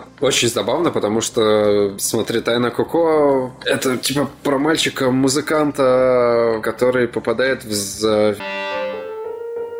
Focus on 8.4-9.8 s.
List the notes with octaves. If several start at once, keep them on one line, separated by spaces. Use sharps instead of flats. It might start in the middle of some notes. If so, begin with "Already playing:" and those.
Already playing: G3 D4 G4
C5
A4
A#4
A#4